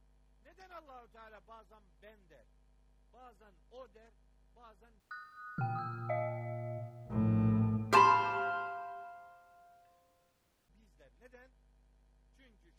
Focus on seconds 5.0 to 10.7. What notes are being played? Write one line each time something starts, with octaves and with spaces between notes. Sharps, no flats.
D#6 F#6
A#2 G5 F6
D#6 E6
D#5 F5
A#1 A2
G4 C5 F5 A5 B5